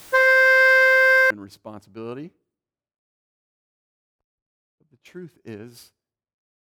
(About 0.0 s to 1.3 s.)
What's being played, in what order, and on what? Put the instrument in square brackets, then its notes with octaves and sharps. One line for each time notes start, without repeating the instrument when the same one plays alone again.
[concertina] C5